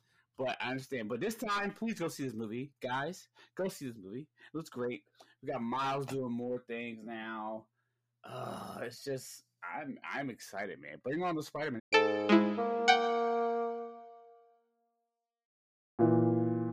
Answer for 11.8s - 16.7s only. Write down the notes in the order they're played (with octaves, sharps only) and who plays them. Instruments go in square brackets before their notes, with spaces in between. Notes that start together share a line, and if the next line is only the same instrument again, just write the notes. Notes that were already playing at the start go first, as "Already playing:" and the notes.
[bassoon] G#2 [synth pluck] A4 D7
[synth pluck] G#3 E4
[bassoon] A#3
[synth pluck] F#5 G5
[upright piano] A#2 E3